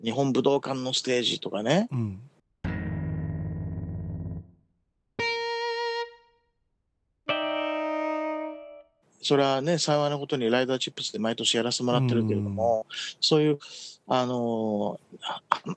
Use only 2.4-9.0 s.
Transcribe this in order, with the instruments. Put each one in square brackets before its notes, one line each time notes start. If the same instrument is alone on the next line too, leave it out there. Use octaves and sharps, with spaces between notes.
[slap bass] G#1 F2 A2 D#3
[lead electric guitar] A#4
[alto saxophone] D#4 [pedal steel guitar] D5 E5 G5